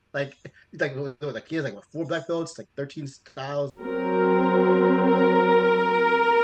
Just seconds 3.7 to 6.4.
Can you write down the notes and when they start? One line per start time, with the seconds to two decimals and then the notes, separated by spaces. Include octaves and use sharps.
3.80 F#3 C4 A#4
5.06 A#4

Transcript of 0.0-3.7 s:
Like like like he has like four black belts, like thirteen styles.